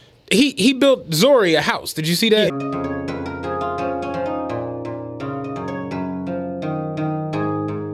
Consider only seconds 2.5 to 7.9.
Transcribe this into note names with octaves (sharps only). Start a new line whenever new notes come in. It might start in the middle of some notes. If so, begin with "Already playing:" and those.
Already playing: C#3
D#5
F2
C#5
F2 B4
A#4
F3 G#4
F4
F3 C#4
C#4
F3
D#4
A#2
A#2
C#3 F4
D#5
F#2
C#5
F#2 B4
F3
D#3
D#3
G#2 G#4
G#2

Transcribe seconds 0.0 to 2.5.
he he built Zhuri a house. Did you see that?